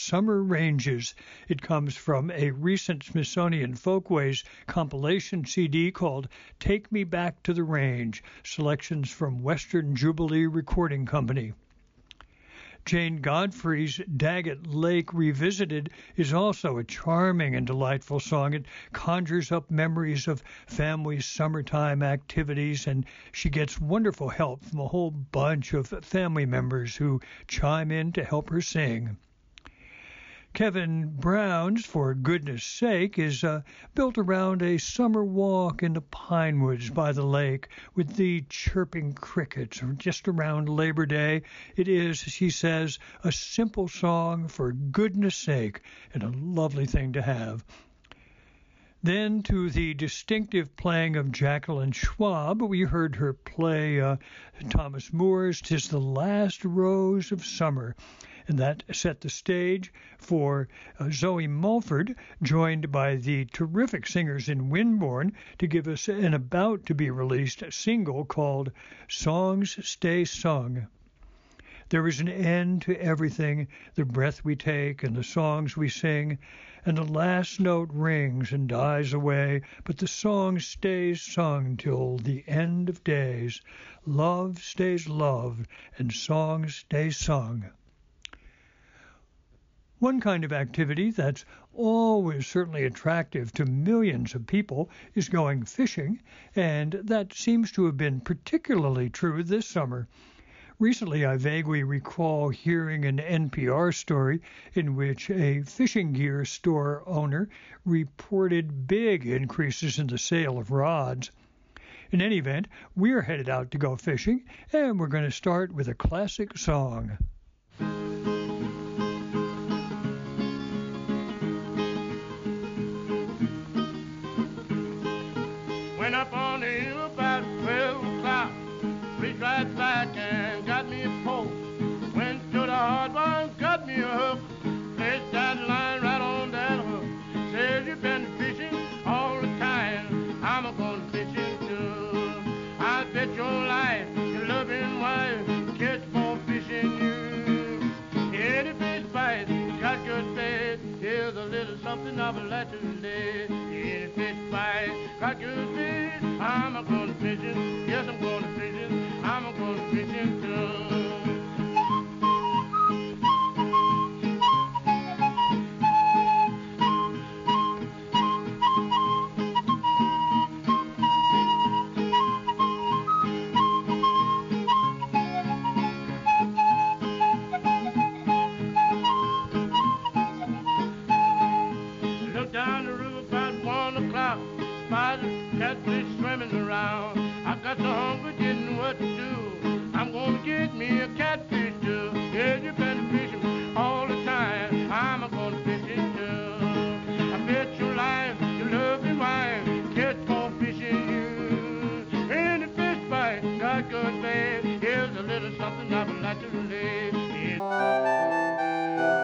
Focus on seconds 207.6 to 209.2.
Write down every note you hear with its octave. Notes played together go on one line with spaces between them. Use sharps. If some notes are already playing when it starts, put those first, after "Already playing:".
Already playing: G3
F#5
C3 G5
A5
E3
A5
E3 G5
C3 F#5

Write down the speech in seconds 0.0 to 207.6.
Summer Ranges. It comes from a recent Smithsonian Folkways compilation CD called Take Me Back to the Range, selections from Western Jubilee Recording Company. Jane Godfrey's Daggett Lake Revisited is also a charming and delightful song. It conjures up memories of family summertime activities, and she gets wonderful help from a whole bunch of family members who chime in to help her sing. Kevin Brown's For Goodness Sake is uh, built around a summer walk in the pine woods by the lake with the chirping crickets just around Labor Day. It is, she says, a simple song for goodness sake and a lovely thing to have. Then to the distinctive playing of Jacqueline Schwab, we heard her play uh, Thomas Moore's "Tis the Last Rose of Summer," and that set the stage for uh, Zoe Mulford, joined by the terrific singers in Windborne, to give us an about to be released single called "Songs Stay Sung." There is an end to everything, the breath we take and the songs we sing, and the last note rings and dies away, but the song stays sung till the end of days. Love stays loved, and songs stay sung. One kind of activity that's always certainly attractive to millions of people is going fishing, and that seems to have been particularly true this summer. Recently, I vaguely recall hearing an NPR story in which a fishing gear store owner reported big increases in the sale of rods. In any event, we're headed out to go fishing, and we're going to start with a classic song. Hard one, got me a hook, placed that line right on that hook. Says you've been fishing all the time, I'm a going fishing too. I bet your life, your loving wife, catch more fish than you. Any fish bite, got good bait, here's a little something I would like to lay. Any fish bite, got good bait, I'm a going fishing, yes I'm going fishing, I'm a going fishing too. getting what to do. I'm gonna get me a catfish too. Yeah, you better fish him all the time. I'm a gonna fish it too. I bet your life, your loving wife, catch more fish in you. And the fish bite, got good bad. Here's a little something I would like to relate. In